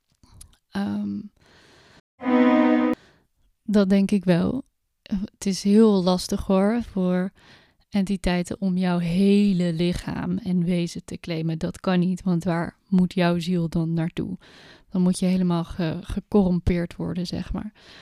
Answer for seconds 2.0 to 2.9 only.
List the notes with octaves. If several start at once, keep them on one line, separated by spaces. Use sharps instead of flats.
B3 C4 D#4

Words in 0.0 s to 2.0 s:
Um,